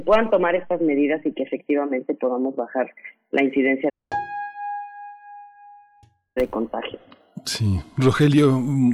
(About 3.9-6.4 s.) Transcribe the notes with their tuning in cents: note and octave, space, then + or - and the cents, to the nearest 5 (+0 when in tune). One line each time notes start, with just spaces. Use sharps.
G#5 -25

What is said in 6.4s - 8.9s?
de contagio. Sí, Rogelio,